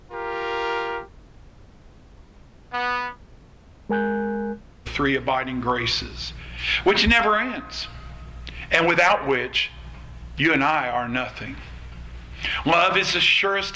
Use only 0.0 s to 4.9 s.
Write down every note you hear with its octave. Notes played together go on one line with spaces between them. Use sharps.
F4 G4 A#4
B3
G#3 A#4 G#5 F#6 G6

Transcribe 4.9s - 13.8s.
three abiding graces, which never ends, and without which you and I are nothing. Love is the surest